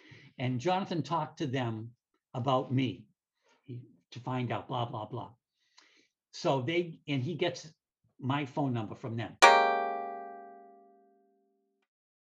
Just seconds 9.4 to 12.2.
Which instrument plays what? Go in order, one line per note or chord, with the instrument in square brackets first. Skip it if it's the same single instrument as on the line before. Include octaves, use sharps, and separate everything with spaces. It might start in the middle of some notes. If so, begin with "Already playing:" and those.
[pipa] G#3 A#3 C#4 G4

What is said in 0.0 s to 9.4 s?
and Jonathan talked to them about me he, to find out blah blah blah. So they and he gets my phone number from them.